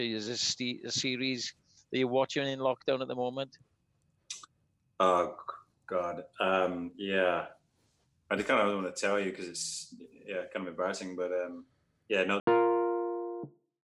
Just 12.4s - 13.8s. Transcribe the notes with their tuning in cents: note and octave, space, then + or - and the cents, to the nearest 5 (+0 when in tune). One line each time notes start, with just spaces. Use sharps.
F4 +0 A#4 +0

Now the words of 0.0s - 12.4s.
Is this st- a series that you're watching in lockdown at the moment? Oh God. Um, yeah. I just kind of want to tell you because it's yeah kind of embarrassing, but um, yeah, no.